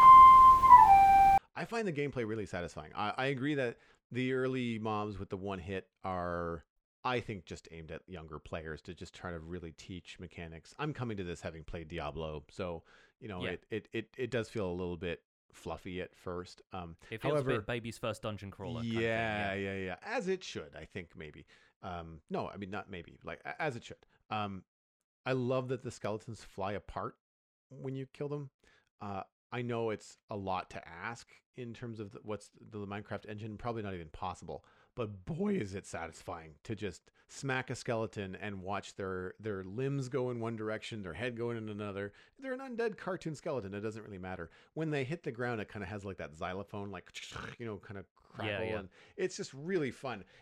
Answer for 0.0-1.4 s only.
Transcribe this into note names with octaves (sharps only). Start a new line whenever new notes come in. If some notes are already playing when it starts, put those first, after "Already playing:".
Already playing: C6
C6
B5
A5
G5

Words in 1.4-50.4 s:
I find the gameplay really satisfying. I, I agree that the early mobs with the one hit are I think just aimed at younger players to just try to really teach mechanics. I'm coming to this having played Diablo, so you know Yeah. it, it it it does feel a little bit fluffy at first. Um, It feels however, a bit baby's first dungeon crawler. thing, yeah, yeah, yeah, as it should. I think maybe. Um, no, I mean not maybe. Like as it should. Um, I love that the skeletons fly apart when you kill them. Uh, I know it's a lot to ask in terms of the, what's the Minecraft engine, probably not even possible. But boy, is it satisfying to just smack a skeleton and watch their their limbs go in one direction, their head go in another. They're an undead cartoon skeleton. It doesn't really matter. When they hit the ground, it kind of has like that xylophone, like you know, kind of crackle, yeah. and it's just really fun.